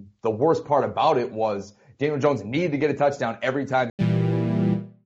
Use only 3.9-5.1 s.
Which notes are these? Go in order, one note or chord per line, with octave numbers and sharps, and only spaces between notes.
A#2 E3 G3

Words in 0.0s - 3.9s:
the worst part about it was Daniel Jones needed to get a touchdown every time